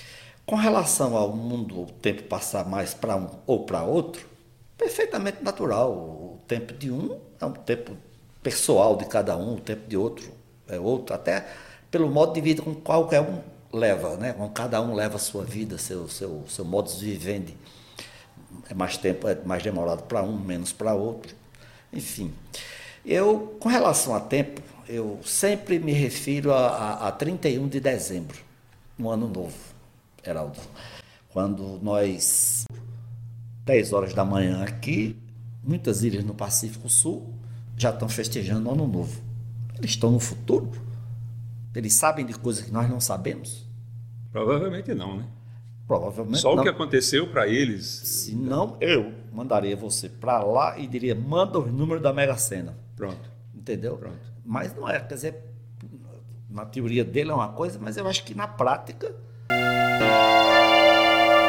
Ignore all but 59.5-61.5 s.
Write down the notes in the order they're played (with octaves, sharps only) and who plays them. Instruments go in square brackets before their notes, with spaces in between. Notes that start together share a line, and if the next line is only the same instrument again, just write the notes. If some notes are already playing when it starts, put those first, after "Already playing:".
Already playing: [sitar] B2 [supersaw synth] F5
[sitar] A2 [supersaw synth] F5
[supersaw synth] D5
F5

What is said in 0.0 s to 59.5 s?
Com relação ao mundo, o tempo passar mais para um ou para outro, perfeitamente natural. O tempo de um é um tempo pessoal de cada um, o tempo de outro é outro, até pelo modo de vida com qualquer um leva, né? Com cada um leva a sua vida, seu, seu, seu modo de vivendi. É mais tempo, é mais demorado para um, menos para outro. Enfim. Eu, com relação a tempo, eu sempre me refiro a, a, a 31 de dezembro, no ano novo, Heraldo. Quando nós, 10 horas da manhã aqui, muitas ilhas no Pacífico Sul, já estão festejando o Ano Novo. Eles estão no futuro? Eles sabem de coisas que nós não sabemos? Provavelmente não, né? Provavelmente Só não. o que aconteceu para eles. Se não, eu mandaria você para lá e diria: manda os números da Mega Sena. Pronto. Entendeu? Pronto. Mas não é, quer dizer, na teoria dele é uma coisa, mas eu acho que na prática